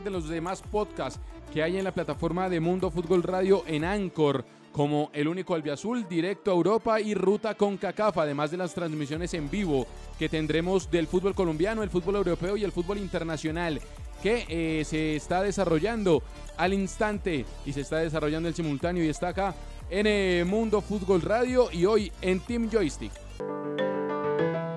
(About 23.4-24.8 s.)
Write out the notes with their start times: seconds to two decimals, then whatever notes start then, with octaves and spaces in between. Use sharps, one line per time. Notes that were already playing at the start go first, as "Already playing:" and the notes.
Already playing: D3 G3 B4
23.48 D4
23.64 D3
23.79 G3 C5
23.94 D3
24.09 D4
24.24 D3
24.39 E3 B4
24.54 E4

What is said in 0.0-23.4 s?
de los demás podcasts que hay en la plataforma de Mundo Fútbol Radio en Anchor como el único albiazul directo a Europa y ruta con CACAF, además de las transmisiones en vivo que tendremos del fútbol colombiano, el fútbol europeo y el fútbol internacional que eh, se está desarrollando al instante y se está desarrollando el simultáneo y está acá en eh, Mundo Fútbol Radio y hoy en Team Joystick.